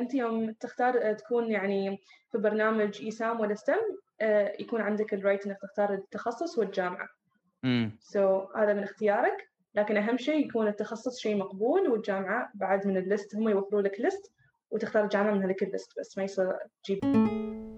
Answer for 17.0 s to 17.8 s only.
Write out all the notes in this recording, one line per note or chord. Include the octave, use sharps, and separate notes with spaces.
C#4
A3
G#4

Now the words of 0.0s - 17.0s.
أنت يوم تختار تكون يعني في برنامج إيسام ولا system آه، يكون عندك ال right إنك تختار التخصص والجامعة. امم so so, هذا من اختيارك. لكن أهم شيء يكون التخصص شيء مقبول والجامعة بعد من ال list هم يوفروا لك list وتختار جامعة من هذيك ال list بس ما يصير تجيب